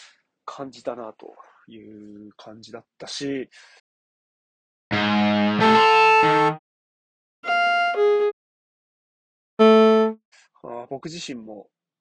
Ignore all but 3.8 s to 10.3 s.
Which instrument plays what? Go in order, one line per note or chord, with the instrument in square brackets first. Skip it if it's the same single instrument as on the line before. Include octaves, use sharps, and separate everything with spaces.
[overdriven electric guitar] G#2
[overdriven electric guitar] A3 G4 [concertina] A4
[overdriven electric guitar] A5 C6
D#3
[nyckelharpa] F5
G#4
[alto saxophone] A3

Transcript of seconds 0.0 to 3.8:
感じたなという感じだったし、